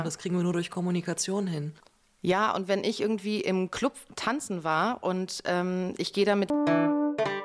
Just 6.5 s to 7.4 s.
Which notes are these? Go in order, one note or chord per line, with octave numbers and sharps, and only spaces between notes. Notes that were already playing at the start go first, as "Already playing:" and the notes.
Already playing: D4
E3
A3
G3